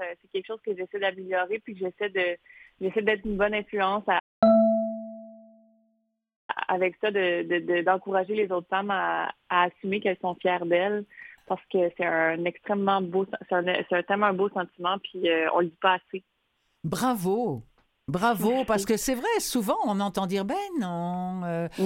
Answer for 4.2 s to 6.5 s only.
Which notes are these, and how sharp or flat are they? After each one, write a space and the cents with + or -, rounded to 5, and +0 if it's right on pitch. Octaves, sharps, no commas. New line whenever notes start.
A3 +20 E5 +15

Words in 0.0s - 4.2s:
Euh, c'est quelque chose que j'essaie d'améliorer, puis que j'essaie de j'essaie d'être une bonne influence